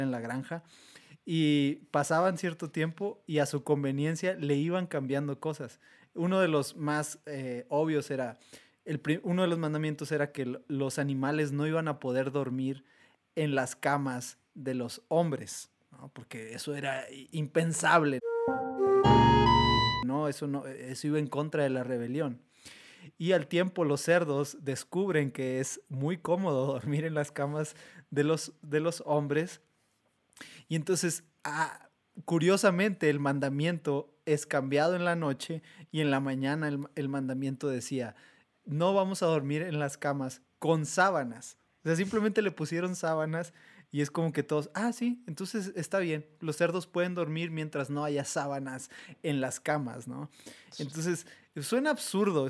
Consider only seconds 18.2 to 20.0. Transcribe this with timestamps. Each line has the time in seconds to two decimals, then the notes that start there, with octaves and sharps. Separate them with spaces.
18.23 A#4
18.48 C4
18.78 G4
19.04 C#2 A#2 G#3 G#4 A#5
19.46 B5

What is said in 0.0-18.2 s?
en la granja y pasaban cierto tiempo y a su conveniencia le iban cambiando cosas uno de los más eh, obvios era, el, uno de los mandamientos era que los animales no iban a poder dormir en las camas de los hombres, porque eso era impensable,